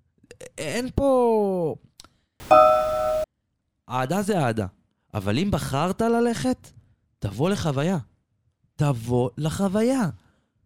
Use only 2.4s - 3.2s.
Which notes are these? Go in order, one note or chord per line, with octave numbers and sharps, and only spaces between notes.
D#5 F#5 D#6 E6